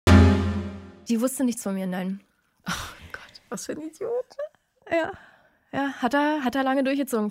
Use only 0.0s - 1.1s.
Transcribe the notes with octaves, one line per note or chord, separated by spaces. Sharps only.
F2 G3 G#3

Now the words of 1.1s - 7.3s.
Die wusste nichts von mir, nein. Was für ein Idiot. Ja. Ja, hat er, hat er lange durchgezogen.